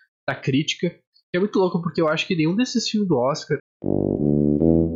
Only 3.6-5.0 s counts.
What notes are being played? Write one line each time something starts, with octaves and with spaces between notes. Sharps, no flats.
G1
D2
E2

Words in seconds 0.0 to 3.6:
da crítica, que é muito louco porque eu acho que nenhum desses filmes do Oscar